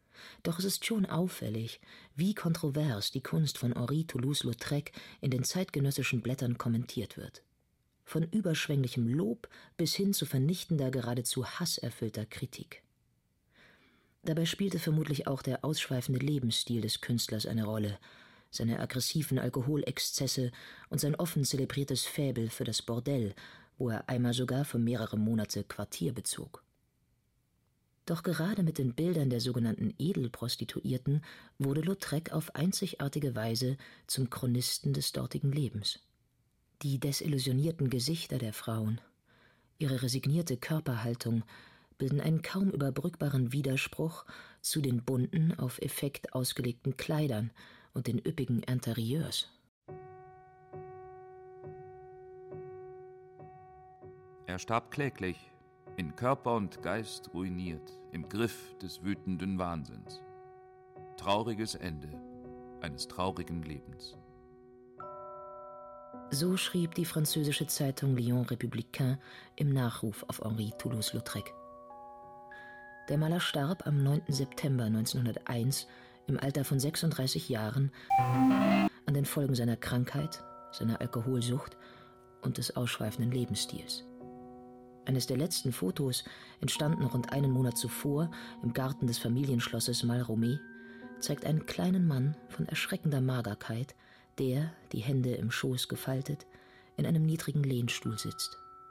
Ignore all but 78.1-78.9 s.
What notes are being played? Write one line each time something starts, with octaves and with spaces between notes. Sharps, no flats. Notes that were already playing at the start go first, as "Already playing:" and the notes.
Already playing: G5
B2
C4
G3 D#5
D#4 E5
F5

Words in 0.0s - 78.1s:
Doch es ist schon auffällig, wie kontrovers die Kunst von Henri Toulouse-Lautrec in den zeitgenössischen Blättern kommentiert wird. Von überschwänglichem Lob bis hin zu vernichtender, geradezu hasserfüllter Kritik. Dabei spielte vermutlich auch der ausschweifende Lebensstil des Künstlers eine Rolle, seine aggressiven Alkoholexzesse und sein offen zelebriertes Faible für das Bordell, wo er einmal sogar für mehrere Monate Quartier bezog. Doch gerade mit den Bildern der sogenannten Edelprostituierten wurde Lautrec auf einzigartige Weise zum Chronisten des dortigen Lebens. Die desillusionierten Gesichter der Frauen, ihre resignierte Körperhaltung, bilden einen kaum überbrückbaren Widerspruch zu den bunten, auf Effekt ausgelegten Kleidern und den üppigen Interieurs. Er starb kläglich, in Körper und Geist ruiniert, im Griff des wütenden Wahnsinns. Trauriges Ende eines traurigen Lebens. So schrieb die französische Zeitung Lyon Républicain im Nachruf auf Henri Toulouse-Lautrec. Der Maler starb am 9. September 1901 im Alter von 36 Jahren